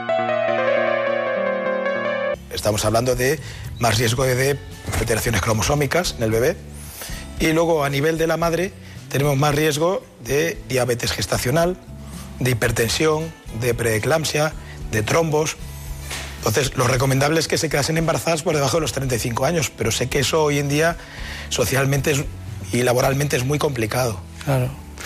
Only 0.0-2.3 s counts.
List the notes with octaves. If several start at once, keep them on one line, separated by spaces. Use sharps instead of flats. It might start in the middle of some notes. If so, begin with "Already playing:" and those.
Already playing: A#2 F#5
E5
A#2
D#5
A#2 D5
C5
C#5
A#2
D5
A#2 C#5
C5
G3
C5
G3 C5
C#5
A#2
D5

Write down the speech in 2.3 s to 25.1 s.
Estamos hablando de más riesgo de alteraciones cromosómicas en el bebé. Y luego a nivel de la madre tenemos más riesgo de diabetes gestacional, de hipertensión, de preeclampsia, de trombos. Entonces, lo recomendable es que se quedasen embarazadas por debajo de los 35 años, pero sé que eso hoy en día socialmente es y laboralmente es muy complicado. Claro.